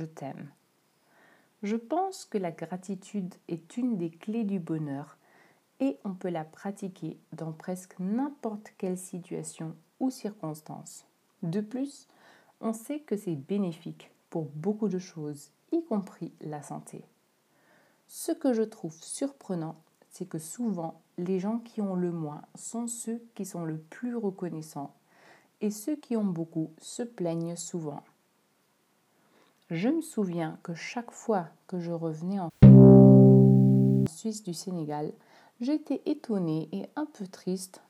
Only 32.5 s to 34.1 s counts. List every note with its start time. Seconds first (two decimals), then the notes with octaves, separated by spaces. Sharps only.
32.63 C3 G3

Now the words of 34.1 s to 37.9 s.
Suisse du Sénégal, j'étais étonnée et un peu triste